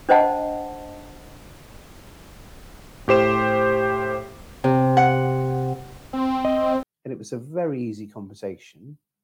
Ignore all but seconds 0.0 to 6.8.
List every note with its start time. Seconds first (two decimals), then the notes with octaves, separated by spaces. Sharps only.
0.09 D4 C5 D#5 F#5 A5
3.08 A2 G4 C5 E7
4.64 C3
4.97 F#5
6.13 C4
6.45 D#5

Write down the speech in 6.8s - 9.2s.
And it was a very easy conversation.